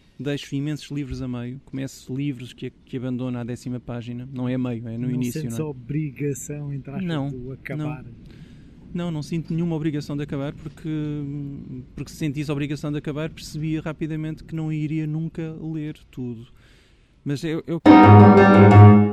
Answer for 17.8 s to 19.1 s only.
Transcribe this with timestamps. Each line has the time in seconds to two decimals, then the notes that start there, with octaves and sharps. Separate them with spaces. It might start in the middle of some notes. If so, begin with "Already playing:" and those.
17.86 G3 B3 D#4
18.03 G#2
18.20 G3
18.37 G3
18.54 G#2
18.71 G#2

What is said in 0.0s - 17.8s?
Deixo imensos livros a meio, começo livros que, que abandono à décima página, não é meio, é no não início. Sentes não é? obrigação, entre aspas, não, de acabar? Não. Não, não sinto nenhuma obrigação de acabar porque, porque se sentisse a obrigação de acabar percebia rapidamente que não iria nunca ler tudo. Mas é, é, o